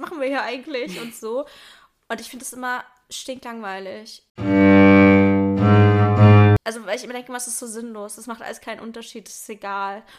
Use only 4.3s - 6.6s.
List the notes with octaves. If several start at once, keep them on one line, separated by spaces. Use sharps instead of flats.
G2
G#2
G#2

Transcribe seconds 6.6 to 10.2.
Also, weil ich immer denke, was ist so sinnlos? Das macht alles keinen Unterschied, das ist egal.